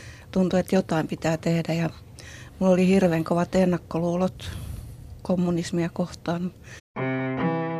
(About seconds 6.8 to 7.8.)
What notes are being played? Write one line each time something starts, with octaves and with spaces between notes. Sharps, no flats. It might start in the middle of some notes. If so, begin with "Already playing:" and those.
C3
E3